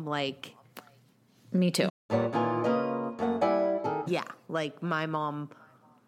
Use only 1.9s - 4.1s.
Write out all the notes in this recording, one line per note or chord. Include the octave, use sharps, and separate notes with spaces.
E2 A#2 G3 C#5 F#5
A#2 D#3 E3 F4 G#5
C#3 A#3 F4 B4 D#5
F#2 A3 A#3 F#5
G3 E4 D5 F#5 G#5
D#3 G#4 A4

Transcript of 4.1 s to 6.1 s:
yeah, like my mom.